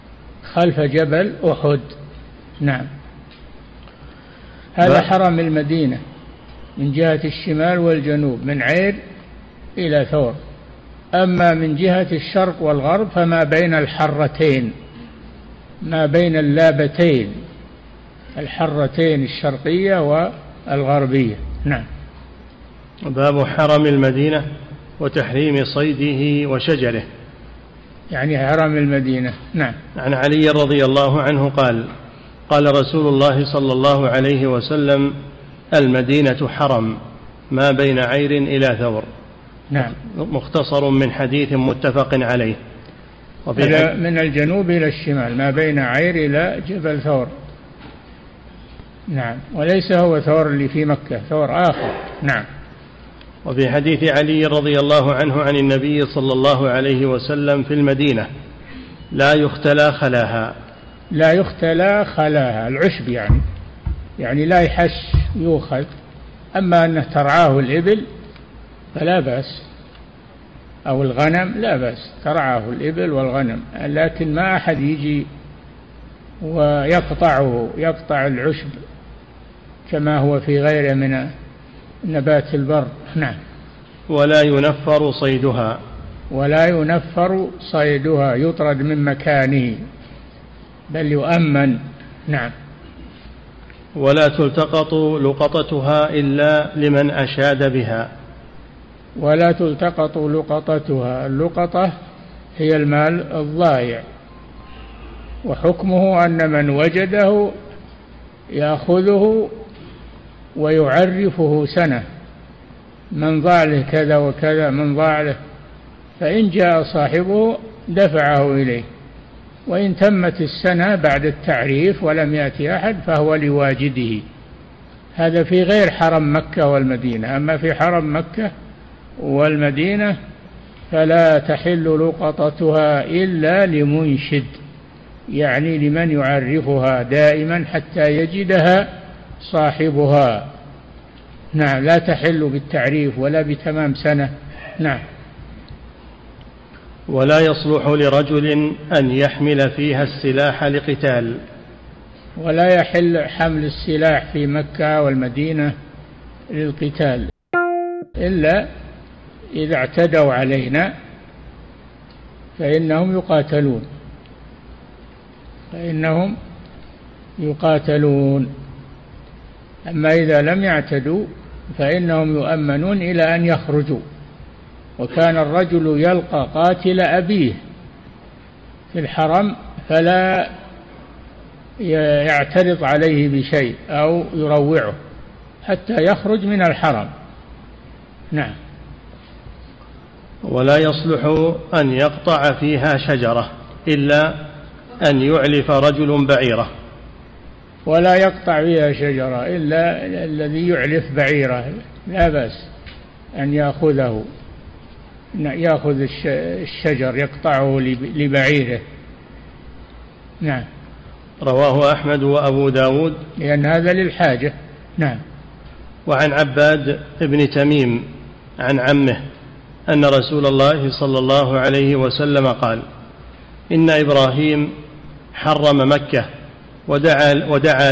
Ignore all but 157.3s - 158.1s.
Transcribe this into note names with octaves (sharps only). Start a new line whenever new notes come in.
F4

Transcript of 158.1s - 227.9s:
إلا إذا اعتدوا علينا فإنهم يقاتلون. فإنهم يقاتلون. أما إذا لم يعتدوا فإنهم يؤمنون إلى أن يخرجوا. وكان الرجل يلقى قاتل أبيه في الحرم فلا يعترض عليه بشيء أو يروعه حتى يخرج من الحرم. نعم. ولا يصلح أن يقطع فيها شجرة إلا أن يعلف رجل بعيره. ولا يقطع فيها شجرة إلا الذي يعلف بعيره لا بأس أن يأخذه. يأخذ الشجر يقطعه لبعيره. نعم. رواه أحمد وأبو داود. لأن هذا للحاجة. نعم. وعن عباد بن تميم عن عمه أن رسول الله صلى الله عليه وسلم قال إن إبراهيم حرم مكة ودعا, ودعا